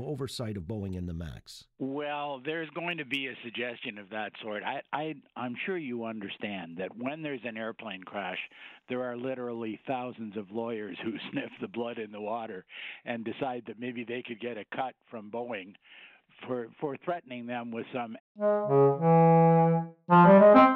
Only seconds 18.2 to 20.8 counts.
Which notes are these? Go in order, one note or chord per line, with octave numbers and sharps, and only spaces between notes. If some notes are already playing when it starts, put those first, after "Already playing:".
G#3
C#3
E3
F3
G3
G#3
C4